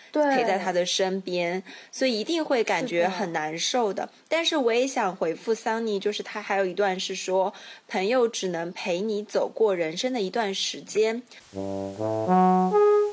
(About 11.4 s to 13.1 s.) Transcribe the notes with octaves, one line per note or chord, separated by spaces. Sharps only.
G2
A2
F#3
G#4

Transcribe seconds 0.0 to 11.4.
陪在他的身边，所以一定会感觉很难受的。但是我也想回复桑尼，就是他还有一段是说，朋友只能陪你走过人生的一段时间，